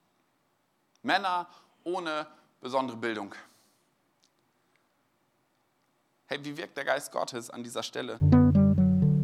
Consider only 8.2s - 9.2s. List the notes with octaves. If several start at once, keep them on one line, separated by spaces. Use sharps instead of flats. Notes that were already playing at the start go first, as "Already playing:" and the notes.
Already playing: F#2 D3
B3
G3
F#3
D3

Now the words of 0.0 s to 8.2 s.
Männer ohne besondere Bildung. Hey, wie wirkt der Geist Gottes an dieser Stelle?